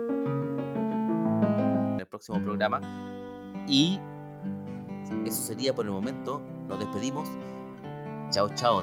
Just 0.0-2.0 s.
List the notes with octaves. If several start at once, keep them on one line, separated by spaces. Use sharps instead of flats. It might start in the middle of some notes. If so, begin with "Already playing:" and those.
Already playing: A#3
C#4
C#3
C#3
C#4
A3
A3
E3
A2
G#3
C4
G#3